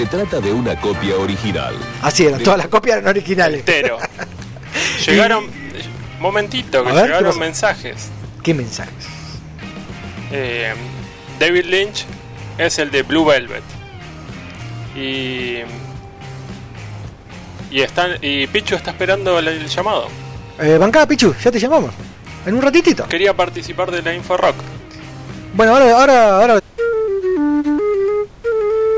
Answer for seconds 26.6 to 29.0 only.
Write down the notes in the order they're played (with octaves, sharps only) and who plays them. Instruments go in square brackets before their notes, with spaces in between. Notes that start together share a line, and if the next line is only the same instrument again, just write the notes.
[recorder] A#4
A4
G4
F#4
D4
D4
G#4
G4
G#4
A#4
A4
G#4
A4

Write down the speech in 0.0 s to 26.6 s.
trata de una copia original. así eran, todas las copias eran originales. Entero. Llegaron. Momentito, que A ver, ¿qué llegaron mensajes. ¿Qué mensajes? Eh, David Lynch es el de Blue Velvet. Y. Y, están, y Pichu está esperando el, el llamado. Eh, bancada Pichu, ya te llamamos. En un ratitito. Quería participar de la Info Rock. Bueno, ahora, ahora, ahora lo